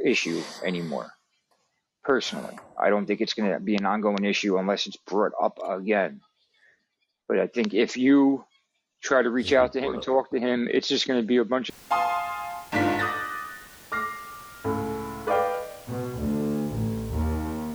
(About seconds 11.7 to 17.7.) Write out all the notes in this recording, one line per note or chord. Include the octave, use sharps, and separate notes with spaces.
F5 G#5 A5 C6 D#6
G1 G#2 D4 F4 B6
D6 D#6 F#6 G6 A6 A#6
D6 F6 A#6 C7
C#2 A2
B4 D5 D#5 F5 G5
B2
D2
A1
D#2